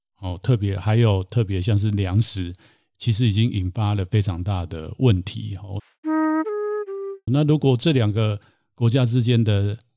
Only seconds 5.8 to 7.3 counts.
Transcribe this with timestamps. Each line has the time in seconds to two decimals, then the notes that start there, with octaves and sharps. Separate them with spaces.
6.04 D#4
6.45 A4
6.49 G#4
6.87 G4